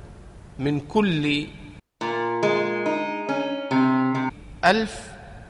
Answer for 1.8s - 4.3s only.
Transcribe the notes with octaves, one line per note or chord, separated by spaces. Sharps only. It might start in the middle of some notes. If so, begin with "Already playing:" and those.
A#2
G#3
D#4
C#4
C3
C3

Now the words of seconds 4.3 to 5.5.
ألف